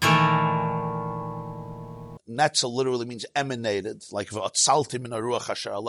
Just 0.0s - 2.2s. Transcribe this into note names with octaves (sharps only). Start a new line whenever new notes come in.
A#2 D#3 E3 A3 A#4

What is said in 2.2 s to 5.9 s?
Netzel literally means emanated, like V'atzaltim in Aruach Asher.